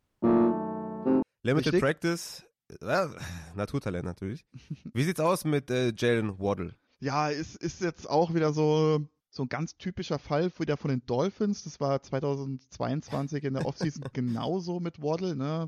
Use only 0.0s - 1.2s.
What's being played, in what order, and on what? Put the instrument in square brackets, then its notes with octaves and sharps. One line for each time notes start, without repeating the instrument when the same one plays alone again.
[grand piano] F#2 D#3 F#3 A3 [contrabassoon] A#2
[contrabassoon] C3 [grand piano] D#3 F#3 A3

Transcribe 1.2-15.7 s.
Limited Richtig. Practice, äh, Naturtalent natürlich. Wie sieht's aus mit äh, Jalen Waddle? Ja, ist, ist jetzt auch wieder so, so ein ganz typischer Fall wieder von den Dolphins. Das war 2022 in der Offseason genauso mit Waddle, ne?